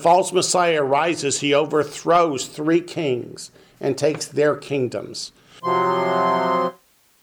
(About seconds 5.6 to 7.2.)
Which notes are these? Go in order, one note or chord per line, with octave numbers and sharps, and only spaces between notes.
C3 F3 F#3 C6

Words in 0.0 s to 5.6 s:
false Messiah rises, he overthrows three kings and takes their kingdoms.